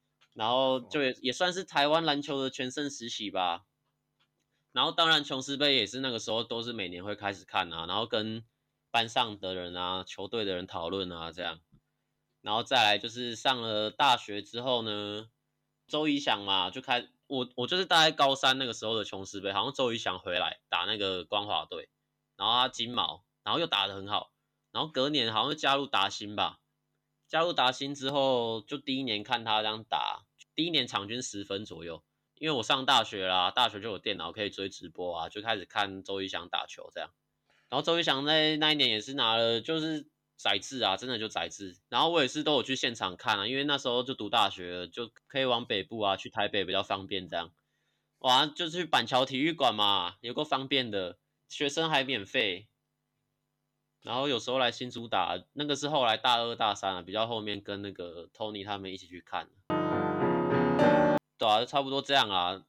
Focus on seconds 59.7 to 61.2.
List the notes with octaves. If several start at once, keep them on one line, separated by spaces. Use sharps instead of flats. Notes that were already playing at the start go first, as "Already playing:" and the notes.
Already playing: G2 D3 F3 D#4
G2 D3 F3
E2 C#3 F3
E2 C#3 F3
D#2 D#3 F#3 D4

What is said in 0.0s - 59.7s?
然后就也也算是台湾篮球的全盛时期吧。然后当然琼斯杯也是那个时候都是每年会开始看啊，然后跟班上的人啊、球队的人讨论啊，这样，然后再来就是上了大学之后呢。周仪翔嘛，就开我我就是大概高三那个时候的琼斯杯，好像周仪翔回来打那个光华队，然后他金毛，然后又打得很好，然后隔年好像又加入达新吧，加入达新之后，就第一年看他这样打，第一年场均十分左右，因为我上大学啦，大学就有电脑可以追直播啊，就开始看周仪翔打球这样，然后周仪翔在那一年也是拿了就是。宰制啊，真的就宰制。然后我也是都有去现场看啊，因为那时候就读大学了，就可以往北部啊，去台北比较方便这样。哇，就去板桥体育馆嘛，有够方便的，学生还免费。然后有时候来新竹打，那个是后来大二大三啊，比较后面跟那个 Tony 他们一起去看，